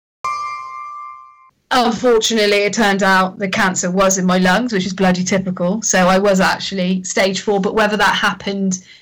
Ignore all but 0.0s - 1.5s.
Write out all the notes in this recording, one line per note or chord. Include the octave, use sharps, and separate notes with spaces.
C6 D6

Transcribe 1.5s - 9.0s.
unfortunately, it turned out the cancer was in my lungs, which is bloody typical. So I was actually stage four, but whether that happened